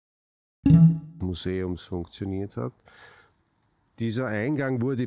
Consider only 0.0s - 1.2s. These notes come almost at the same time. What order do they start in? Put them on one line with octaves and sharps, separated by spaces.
C#4 D#3 E3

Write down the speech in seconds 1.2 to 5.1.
Museums funktioniert hat. Dieser Eingang wurde